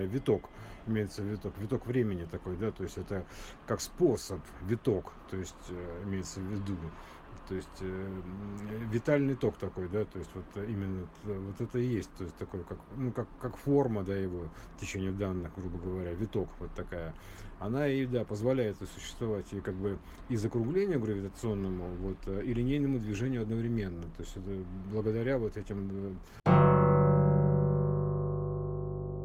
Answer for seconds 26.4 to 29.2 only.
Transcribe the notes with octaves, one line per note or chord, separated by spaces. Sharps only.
G1 F#3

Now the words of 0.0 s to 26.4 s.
виток, имеется виток, виток времени такой, да, то есть это как способ, виток, то есть э, имеется в виду то есть э, витальный ток такой, да, то есть вот именно вот это и есть, то есть такой как ну как как форма, да, его течения данных, грубо говоря, виток вот такая, она и да позволяет существовать и как бы и закруглению гравитационному, вот э, и линейному движению одновременно, то есть это благодаря вот этим